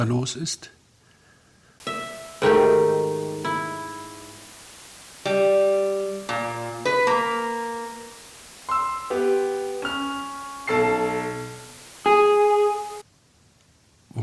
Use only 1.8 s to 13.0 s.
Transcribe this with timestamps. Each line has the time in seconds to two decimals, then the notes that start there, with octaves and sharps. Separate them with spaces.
1.87 E5
2.42 G#2 D#3 A3 G4
3.44 E4
5.25 G3
6.29 A#2
6.85 B4
7.07 A#3
8.69 C6 E6
9.10 B3 G4
9.82 C#4 F6
10.67 B1 A4 A5 C7
12.06 G#4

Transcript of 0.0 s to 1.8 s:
los ist,